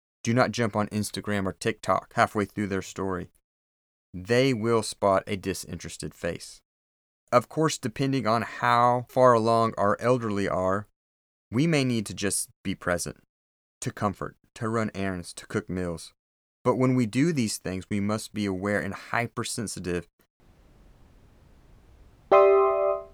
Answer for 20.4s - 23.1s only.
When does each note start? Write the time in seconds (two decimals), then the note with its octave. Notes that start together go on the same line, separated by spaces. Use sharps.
22.32 G4 D5 E5 C6 D#6